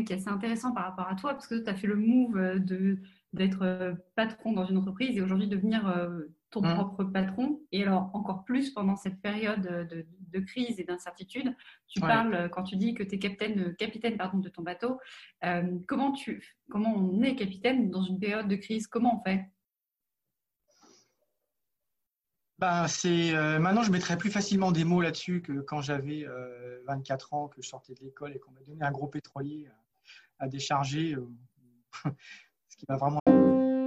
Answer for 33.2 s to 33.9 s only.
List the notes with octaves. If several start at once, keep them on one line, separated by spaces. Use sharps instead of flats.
F#2 D#3 G3 C4